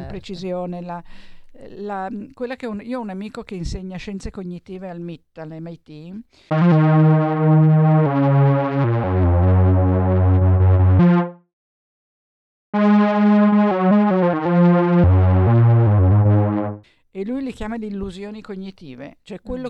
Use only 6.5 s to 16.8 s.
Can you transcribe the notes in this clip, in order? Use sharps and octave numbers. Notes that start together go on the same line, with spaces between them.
D#3
F3
D#3
C#3
A#2
F#2
F2
F#2
F#2
F#2
F#2
F3
G#3
G#3
F#3
G#3
F#3
F3
D#3
F3
F2
F#2
A#2
G#2
F#2
G#2
G#2